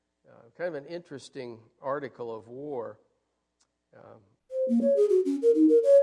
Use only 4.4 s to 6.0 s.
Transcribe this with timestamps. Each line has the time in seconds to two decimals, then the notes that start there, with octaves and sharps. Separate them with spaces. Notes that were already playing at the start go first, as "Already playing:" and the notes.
4.51 C5
4.68 A#3
4.81 C#5
4.96 G#4
5.09 F#4
5.25 C#4
5.42 A#4
5.55 D#4
5.69 A#4
5.83 C#5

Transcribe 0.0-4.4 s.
Uh, kind of an interesting article of war. Um,